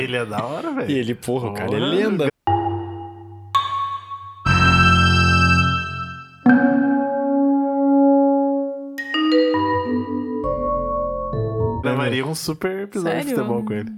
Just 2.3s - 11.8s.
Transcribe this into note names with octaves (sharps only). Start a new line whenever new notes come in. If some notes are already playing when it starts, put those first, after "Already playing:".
G2
C#6
F1 F2 E6 G6
B3 C#4 G6
A#6
D#4
B4
G2
B3 D4 A4
F1 C5 D5 C#6
A2 A4 E5
D#2 A#5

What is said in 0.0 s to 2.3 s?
ele é da hora, velho. E ele, porra, o cara é lenda, né?